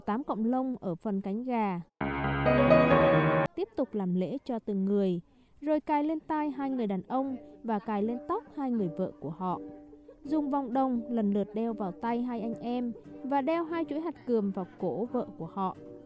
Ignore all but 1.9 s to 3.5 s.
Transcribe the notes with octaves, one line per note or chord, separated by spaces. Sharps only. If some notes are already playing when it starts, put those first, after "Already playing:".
C#2
C#2
B3 D#5
C#5
E3 D#5
D#2 C#5
D#3